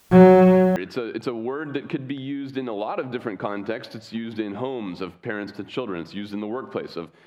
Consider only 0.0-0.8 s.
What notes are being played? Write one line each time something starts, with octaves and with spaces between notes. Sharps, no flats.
F#3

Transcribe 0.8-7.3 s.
It's a, it's a word that could be used in a lot of different contexts. It's used in homes of parents to children. It's used in the workplace of